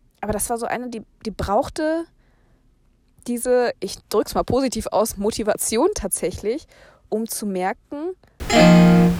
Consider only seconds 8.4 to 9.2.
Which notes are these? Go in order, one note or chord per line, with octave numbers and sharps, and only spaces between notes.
D#3 F3 A#3 G#4